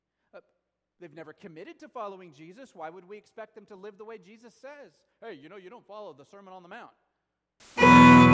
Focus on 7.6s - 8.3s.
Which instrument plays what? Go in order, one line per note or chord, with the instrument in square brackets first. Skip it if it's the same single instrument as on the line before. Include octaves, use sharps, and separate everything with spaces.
[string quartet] E2 B2 F#3 B4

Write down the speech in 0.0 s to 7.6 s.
Uh, they've never committed to following Jesus. Why would we expect them to live the way Jesus says? Hey, you know, you don't follow the Sermon on the Mount.